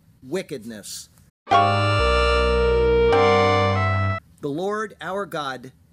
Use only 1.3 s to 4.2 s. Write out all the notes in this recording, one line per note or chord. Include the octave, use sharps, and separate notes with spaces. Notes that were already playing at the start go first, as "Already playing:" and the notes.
G#2 G4 D5 F5 C#6 E6 F6
B1 A#4
G2 C4 D5 F#5 C6
E5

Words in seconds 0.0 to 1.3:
wickedness.